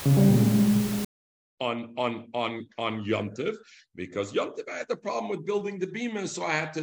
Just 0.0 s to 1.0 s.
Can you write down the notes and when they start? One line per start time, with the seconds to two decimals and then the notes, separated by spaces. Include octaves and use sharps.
0.06 C#3
0.17 G3
0.28 A#2
0.40 G#3